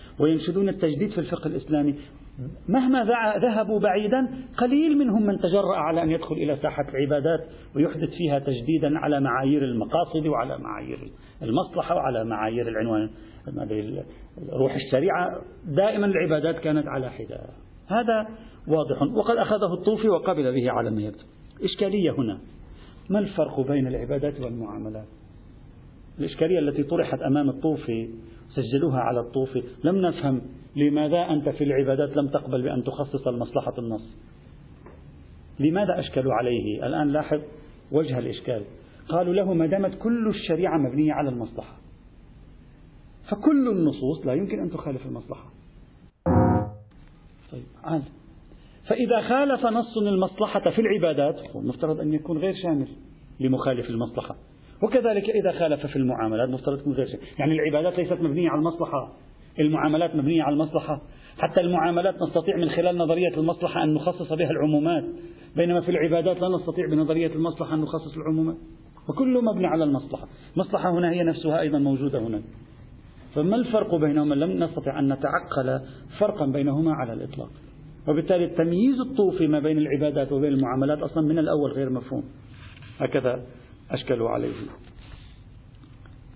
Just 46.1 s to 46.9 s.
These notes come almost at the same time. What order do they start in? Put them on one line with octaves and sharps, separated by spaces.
F2 B2 G#2